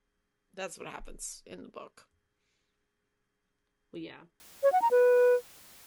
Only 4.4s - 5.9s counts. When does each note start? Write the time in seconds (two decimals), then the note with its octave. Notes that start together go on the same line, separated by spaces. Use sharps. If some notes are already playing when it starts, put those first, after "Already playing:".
4.63 C#5
4.72 F#5
4.82 A#5
4.91 B4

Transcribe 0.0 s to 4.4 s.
that's what happens in the book well, yeah,